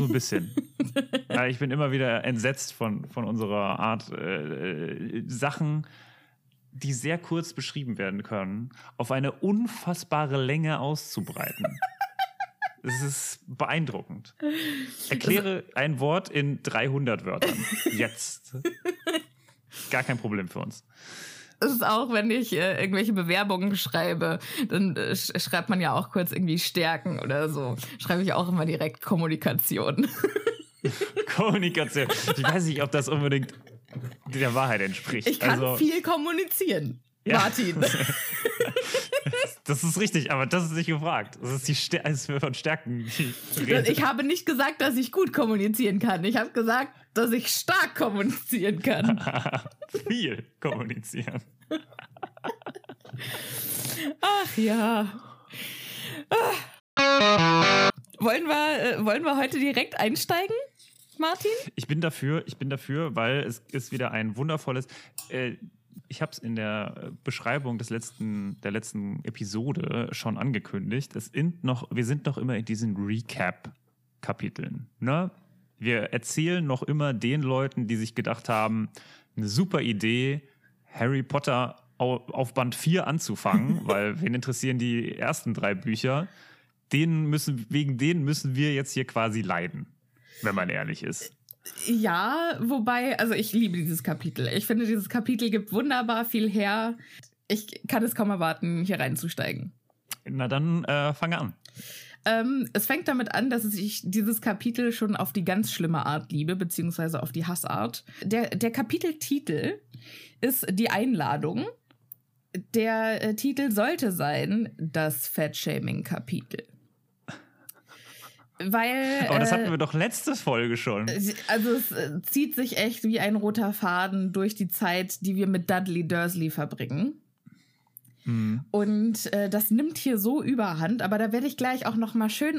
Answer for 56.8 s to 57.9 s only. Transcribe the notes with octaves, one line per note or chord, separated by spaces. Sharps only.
C#4
G#3 D#5
E3
G3 B3